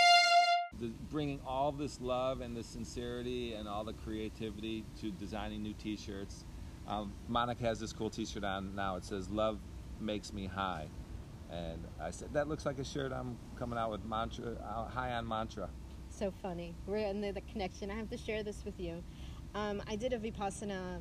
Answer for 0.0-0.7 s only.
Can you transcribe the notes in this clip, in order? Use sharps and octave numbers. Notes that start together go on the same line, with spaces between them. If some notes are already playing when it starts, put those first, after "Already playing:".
Already playing: F5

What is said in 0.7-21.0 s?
the, bringing all this love and the sincerity and all the creativity to designing new T-shirts. Um, Monica has this cool T-shirt on now. It says "Love makes me high," and I said that looks like a shirt I'm coming out with mantra, uh, high on mantra. So funny. We're in the, the connection. I have to share this with you. Um, I did a vipassana